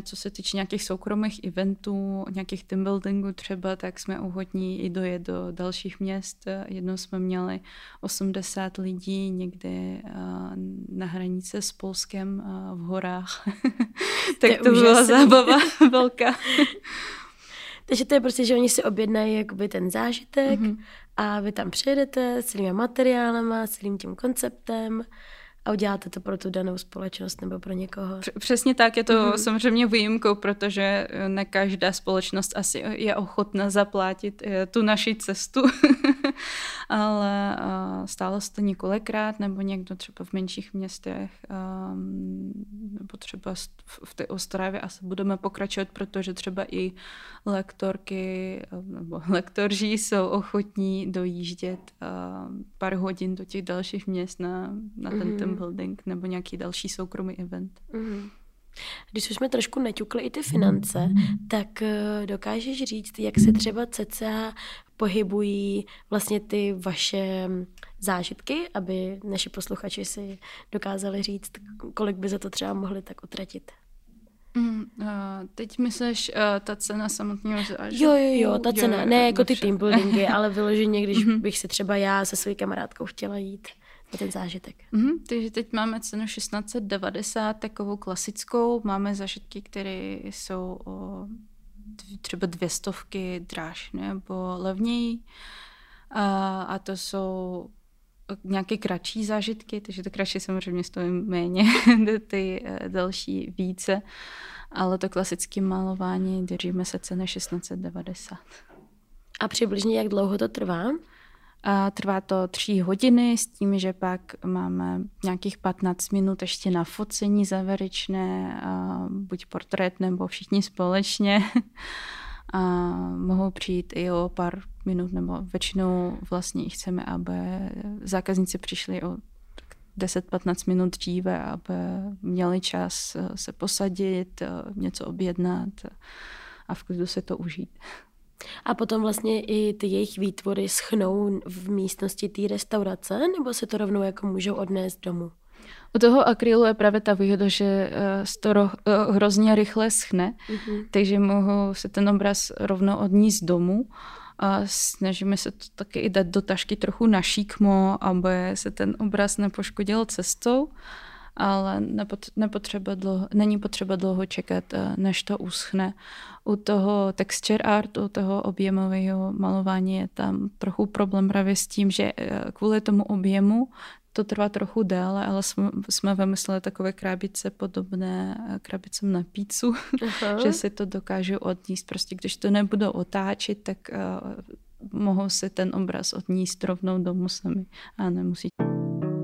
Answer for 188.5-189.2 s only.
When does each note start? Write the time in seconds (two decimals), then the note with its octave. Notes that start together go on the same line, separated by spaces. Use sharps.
188.59 C3 E3 A3 D4
189.02 D#3 F#3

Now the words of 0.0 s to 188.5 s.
co se týče nějakých soukromých eventů, nějakých team buildingů třeba, tak jsme ochotní i dojet do dalších měst. Jednou jsme měli 80 lidí někde na hranice s Polskem v horách. tak to, to byla zábava velká. Takže to je prostě, že oni si objednají jakoby ten zážitek mm-hmm. a vy tam přijedete s celými materiálama, s celým tím konceptem a uděláte to pro tu danou společnost nebo pro někoho. Přesně tak, je to mm-hmm. samozřejmě výjimkou, protože eh, ne každá společnost asi je ochotná zaplatit eh, tu naši cestu, ale eh, stálo se to několikrát, nebo někdo třeba v menších městech, ehm, nebo třeba v té Ostravě asi budeme pokračovat, protože třeba i lektorky nebo lektoři jsou ochotní dojíždět pár hodin do těch dalších měst na, na ten mm-hmm team building nebo nějaký další soukromý event. Mm-hmm. Když už jsme trošku naťukli i ty finance, tak eh, dokážeš říct, jak se třeba cca pohybují vlastně ty vaše mm, zážitky, aby naši posluchači si dokázali říct, kolik by za to třeba mohli tak utratit? Mm, uh, teď myslíš uh, ta cena samotného zážitku? Jo, jo, jo, ta cena, jo, ne jako ty team buildingy, ale vyloženě, když mm-hmm. bych si třeba já se svojí kamarádkou chtěla jít ten zážitek. Mm-hmm, takže teď máme cenu 1690, takovou klasickou. Máme zážitky, které jsou o třeba dvě stovky dráž nebo levněji. A, a to jsou nějaké kratší zážitky, takže to kratší samozřejmě stojí méně, ty eh, další více, ale to klasické malování držíme se ceny 1690. A přibližně jak dlouho to trvá? A trvá to tři hodiny s tím, že pak máme nějakých 15 minut ještě na focení závěrečné, buď portrét nebo všichni společně. A mohou přijít i o pár minut, nebo většinou vlastně chceme, aby zákazníci přišli o 10-15 minut dříve, aby měli čas se posadit, něco objednat a v klidu se to užít. A potom vlastně i ty jejich výtvory schnou v místnosti té restaurace, nebo se to rovnou jako můžou odnést domů? U toho akrylu je právě ta výhoda, že se to ro, hrozně rychle schne, mm-hmm. takže mohou se ten obraz rovnou odníst domů. A snažíme se to taky i dát do tašky trochu na šikmo, aby se ten obraz nepoškodil cestou. ale nepot, nepotřeba dlouho, není potřeba dlouho čekat, eh, než to uschne. U toho texture art, u toho objemového malování je tam trochu problém právě s tím, že eh, kvůli tomu objemu to trvá trochu déle, ale jsme, jsme vymysleli takové krabice podobné eh, krabicem na pícu, že si to dokážu odníst. Prostě když to nebudou otáčet, tak uh, mohou si ten obraz odníst rovnou domů sami a nemusí